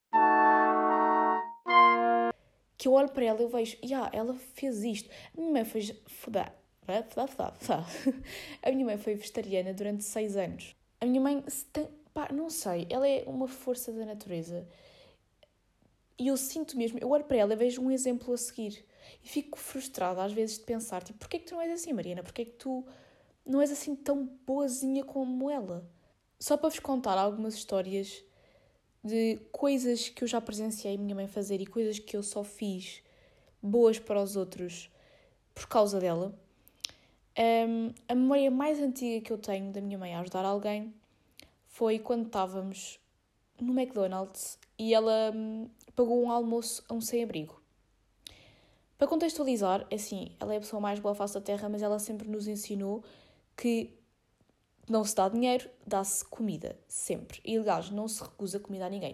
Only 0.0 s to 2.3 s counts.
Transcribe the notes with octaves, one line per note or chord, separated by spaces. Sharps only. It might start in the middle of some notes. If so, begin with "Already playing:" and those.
A3 D#4 F#4 A5
A#5
A#3 F4 C6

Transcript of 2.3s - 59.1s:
que eu olho para ela e eu vejo, yeah, ela fez isto. A minha mãe foi. A minha mãe foi vegetariana durante seis anos. A minha mãe, tem, pá, não sei, ela é uma força da natureza. E eu sinto mesmo, eu olho para ela e vejo um exemplo a seguir. E fico frustrada às vezes de pensar, tipo, porquê que tu não és assim, Mariana? Porquê que tu não és assim tão boazinha como ela? Só para vos contar algumas histórias de coisas que eu já presenciei minha mãe fazer e coisas que eu só fiz boas para os outros por causa dela. Um, a memória mais antiga que eu tenho da minha mãe a ajudar alguém foi quando estávamos no McDonald's e ela um, pagou um almoço a um sem-abrigo. Para contextualizar, é assim, ela é a pessoa mais boa face da Terra, mas ela sempre nos ensinou que não se dá dinheiro, dá-se comida, sempre. E, aliás, não se recusa comida a ninguém.